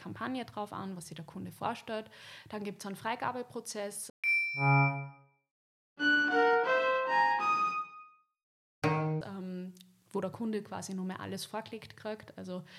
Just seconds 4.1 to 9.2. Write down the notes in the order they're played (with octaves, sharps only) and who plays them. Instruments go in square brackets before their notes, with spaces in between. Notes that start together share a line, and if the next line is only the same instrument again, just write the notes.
[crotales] D7
[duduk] C#3
[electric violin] D4 F#6
A#4 F#5
C5 E5
G#5 A#5
D#6
[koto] D#3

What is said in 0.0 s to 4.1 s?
Kampagne drauf an, was sich der Kunde vorstellt. Dann gibt es einen Freigabeprozess.